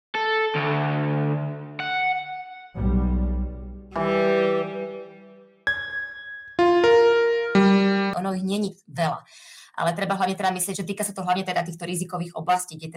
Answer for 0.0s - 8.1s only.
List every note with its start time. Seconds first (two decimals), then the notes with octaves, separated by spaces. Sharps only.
0.15 A4
0.55 D2
1.80 F#5
2.75 B1 G3
3.95 E3 G3
5.67 G#6
6.59 F4
6.84 A#4
7.55 G3